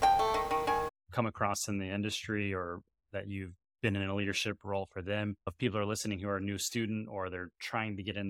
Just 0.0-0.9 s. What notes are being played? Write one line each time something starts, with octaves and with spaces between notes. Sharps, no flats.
F3 G5
A3
D#3
D#3
D#3 G#5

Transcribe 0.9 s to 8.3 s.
come across in the industry or that you've been in a leadership role for them. If people are listening who are a new student or they're trying to get in